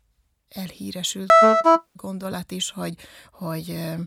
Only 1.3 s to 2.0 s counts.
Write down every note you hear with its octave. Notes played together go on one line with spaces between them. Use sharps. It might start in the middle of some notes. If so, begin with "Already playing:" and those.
Already playing: E5
A3
E4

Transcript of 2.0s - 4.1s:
gondolat is, hogy, hogy,